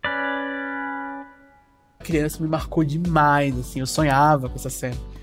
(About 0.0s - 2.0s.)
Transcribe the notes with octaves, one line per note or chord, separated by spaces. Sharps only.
C#4 B4 D5